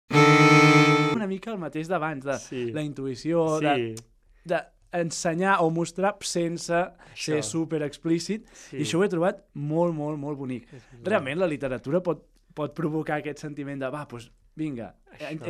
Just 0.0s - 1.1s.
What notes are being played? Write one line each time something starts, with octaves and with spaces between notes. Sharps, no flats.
D3 D#3 A4